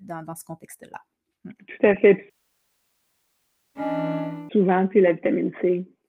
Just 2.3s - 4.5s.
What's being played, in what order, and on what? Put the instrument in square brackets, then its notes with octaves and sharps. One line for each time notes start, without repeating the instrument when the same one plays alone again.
[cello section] E3 [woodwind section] C#4 [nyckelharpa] D4 [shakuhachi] D#5